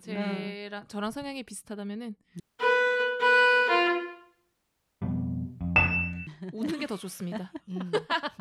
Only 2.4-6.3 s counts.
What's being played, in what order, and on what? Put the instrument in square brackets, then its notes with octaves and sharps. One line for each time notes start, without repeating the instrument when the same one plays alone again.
[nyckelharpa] B4
B4
F4
[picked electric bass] F2 B2 G3
F2
[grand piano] E7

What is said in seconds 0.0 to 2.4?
제랑 저랑 성향이 비슷하다면은